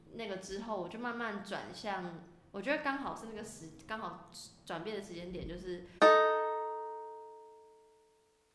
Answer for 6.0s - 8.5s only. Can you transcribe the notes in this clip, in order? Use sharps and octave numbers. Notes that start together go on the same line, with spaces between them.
D#4 A4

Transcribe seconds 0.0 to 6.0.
那个之后，我就慢慢转向。我觉得刚好是那个时刚好转变的时间点，就是